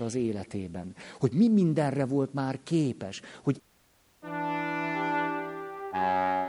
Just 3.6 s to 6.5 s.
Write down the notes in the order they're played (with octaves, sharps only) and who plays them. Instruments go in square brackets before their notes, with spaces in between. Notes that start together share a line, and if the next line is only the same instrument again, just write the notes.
[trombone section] E3 D4
[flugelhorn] G4
[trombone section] F#2 [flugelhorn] G#5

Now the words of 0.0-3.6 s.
az életében, hogy mi mindenre volt már képes, hogy